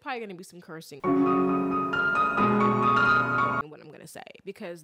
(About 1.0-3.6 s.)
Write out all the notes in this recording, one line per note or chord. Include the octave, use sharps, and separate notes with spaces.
C#3 F#3 C#6
D#6
D#6
D#6
F6
D#6
B2 G#3 D#6
C#6
D#6
F6
D#6
C#6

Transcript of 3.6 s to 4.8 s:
in what I'm going to say because